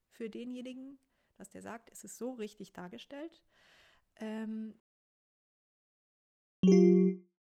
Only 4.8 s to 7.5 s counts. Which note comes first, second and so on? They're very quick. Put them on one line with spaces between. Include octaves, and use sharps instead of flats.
F#3 G4 F4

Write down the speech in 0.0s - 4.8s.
für denjenigen dass der sagt, es ist so richtig dargestellt, ähm,